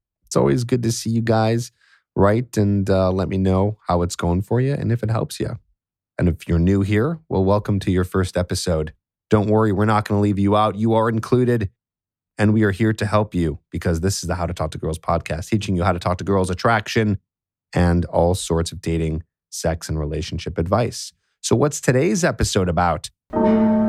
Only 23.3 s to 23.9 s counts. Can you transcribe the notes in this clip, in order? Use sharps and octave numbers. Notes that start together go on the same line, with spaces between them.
A2 F#3 A3 D#5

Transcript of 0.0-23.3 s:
It's always good to see you guys write and uh, let me know how it's going for you and if it helps you. And if you're new here, well, welcome to your first episode. Don't worry, we're not going to leave you out. You are included. And we are here to help you because this is the How to Talk to Girls podcast, teaching you how to talk to girls, attraction, and all sorts of dating sex, and relationship advice. So, what's today's episode about?